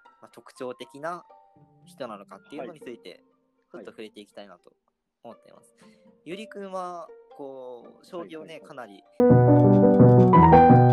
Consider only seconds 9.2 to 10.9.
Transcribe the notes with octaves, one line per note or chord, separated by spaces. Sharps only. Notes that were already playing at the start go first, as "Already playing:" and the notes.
Already playing: B3 F#5
B2
D4
G3
B3
B2
F#3
E2 B5
A#5
B3 G5
B2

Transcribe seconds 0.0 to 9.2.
まあ、特徴的な人なのかっていうのについてちょっと触れていきたいなと思っています。ゆりくんはこう将棋をね、かなり、